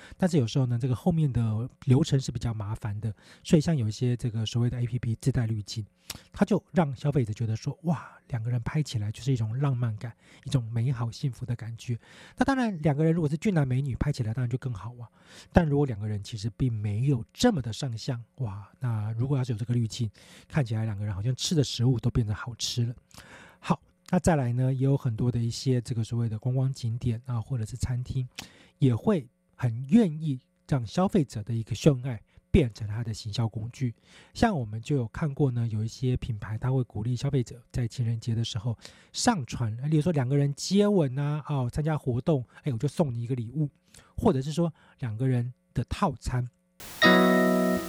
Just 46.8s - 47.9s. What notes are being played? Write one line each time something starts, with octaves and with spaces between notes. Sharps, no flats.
F#3 B3 E4 D#5 E5 A#6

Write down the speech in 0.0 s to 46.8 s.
但是有时候呢，这个后面的流程是比较麻烦的，所以像有一些这个所谓的 A P P 自带滤镜，它就让消费者觉得说，哇，两个人拍起来就是一种浪漫感，一种美好幸福的感觉。那当然，两个人如果是俊男美女拍起来，当然就更好啊。但如果两个人其实并没有这么的上相，哇，那如果要是有这个滤镜，看起来两个人好像吃的食物都变得好吃了。好。那再来呢，也有很多的一些这个所谓的观光景点啊，或者是餐厅，也会很愿意让消费者的一个秀恩爱变成他的行销工具。像我们就有看过呢，有一些品牌他会鼓励消费者在情人节的时候上传，例如说两个人接吻啊，哦，参加活动，哎，我就送你一个礼物，或者是说两个人的套餐。